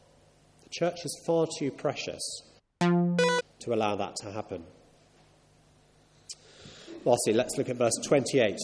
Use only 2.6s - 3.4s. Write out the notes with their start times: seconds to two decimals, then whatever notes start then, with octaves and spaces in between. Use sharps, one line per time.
2.81 F3
3.19 B4